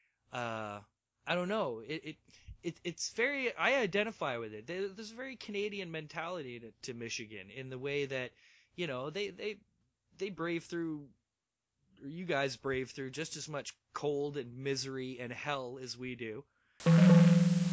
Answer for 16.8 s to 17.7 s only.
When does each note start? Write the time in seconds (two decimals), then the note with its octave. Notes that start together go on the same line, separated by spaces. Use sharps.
16.86 E3
16.98 F#3
17.09 E3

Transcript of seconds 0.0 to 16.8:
uh I don't know. It, it it it's very I identify with it. There's a very Canadian mentality to, to Michigan in the way that, you know, they they they brave through you guys brave through just as much cold and misery and hell as we do.